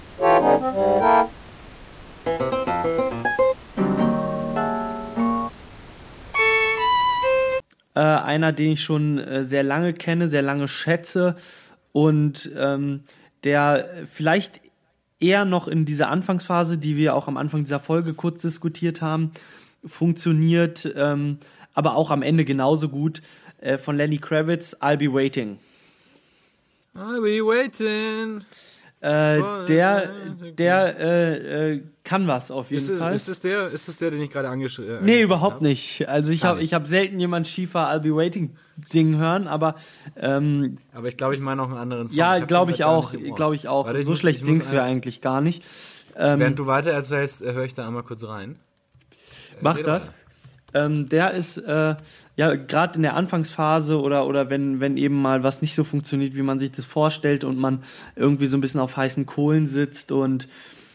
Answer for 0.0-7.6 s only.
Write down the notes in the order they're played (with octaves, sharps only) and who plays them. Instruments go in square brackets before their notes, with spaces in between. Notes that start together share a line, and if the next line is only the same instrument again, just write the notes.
[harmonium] E3 F4 G4 A4 C#5
D3 G3 B3 C#4 D#4
C4
G#2 G3
A#3 E4 A4 A#4 G5
[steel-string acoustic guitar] E3
C3
C4
F2
E3
C4
A#2
G#5
C5
[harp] D3 E3 F#3 G3 C4 D#4
D#3 A#3 C#5 G5
G#4 E5 F#5 A5
A#2 F5 C#6
[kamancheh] A4 C#6
B5
C5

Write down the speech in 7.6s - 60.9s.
äh, einer, den ich schon äh, sehr lange kenne, sehr lange schätze und ähm, der vielleicht eher noch in dieser Anfangsphase, die wir auch am Anfang dieser Folge kurz diskutiert haben, funktioniert, ähm, aber auch am Ende genauso gut äh, von Lenny Kravitz, I'll Be Waiting. I'll be waiting. Äh, der, der äh, äh, kann was auf jeden Ist es, Fall. ist es der, ist es der, den ich gerade angeschrieben habe? nee, überhaupt nicht. Also ich habe ich hab selten jemand Schiefer I'll Be Waiting singen hören, aber ähm, Aber ich glaube, ich meine auch einen anderen Song. ja, hab glaube ich grad gar auch, glaube ich auch. Warte, ich so muss- schlecht ich singst du ja eigentlich gar nicht. Ähm, Während du weiter erzählst, äh, höre ich da einmal kurz rein. Mach das. Ähm, der ist äh, ja gerade in der Anfangsphase oder oder wenn wenn eben mal was nicht so funktioniert, wie man sich das vorstellt und man irgendwie so ein bisschen auf heißen Kohlen sitzt und